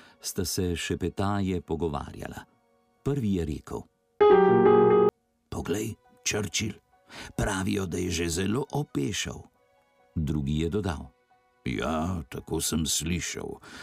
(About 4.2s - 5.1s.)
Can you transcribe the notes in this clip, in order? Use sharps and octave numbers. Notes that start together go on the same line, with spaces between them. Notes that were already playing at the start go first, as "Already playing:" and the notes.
G#4
F#3 G4
A#2
F#3 G#4
A#2
G#4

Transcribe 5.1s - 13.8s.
Poglej, Churchill, pravijo, da je že zelo opešal. Drugi je dodal: Ja, tako sem slišal.